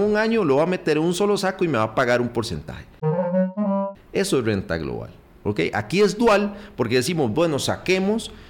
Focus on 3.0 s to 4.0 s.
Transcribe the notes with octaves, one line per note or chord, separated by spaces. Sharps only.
D#3
F3
F#3
F3
F#3
G#3
G3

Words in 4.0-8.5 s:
Eso es renta global. Aquí es dual porque decimos, bueno, saquemos